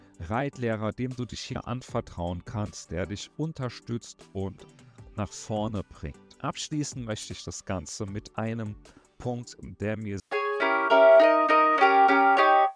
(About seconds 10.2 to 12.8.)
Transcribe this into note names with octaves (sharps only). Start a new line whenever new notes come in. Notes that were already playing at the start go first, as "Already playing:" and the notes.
G#4 C#5 G#5
C#4 E4 G4 A#4
C#4 E4 G4 A#4
D#4 A#4 D#5
D#4 A#4 D#5
C#4 G4 A#4
C#4 G4 A#4
D#4 G4 C#5